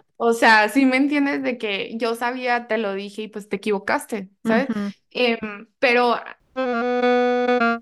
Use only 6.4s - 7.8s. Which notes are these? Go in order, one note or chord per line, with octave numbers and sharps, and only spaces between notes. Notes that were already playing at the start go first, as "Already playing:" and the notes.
C4
B3
A#3
B3
B3
B3
A#3